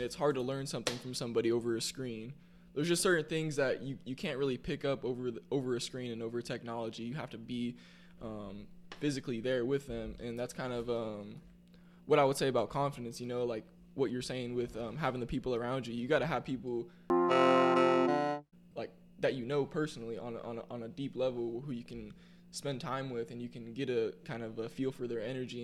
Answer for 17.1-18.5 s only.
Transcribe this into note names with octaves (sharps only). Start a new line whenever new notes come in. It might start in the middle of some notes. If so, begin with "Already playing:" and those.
Already playing: F3 C4 F4
C3
C3
D3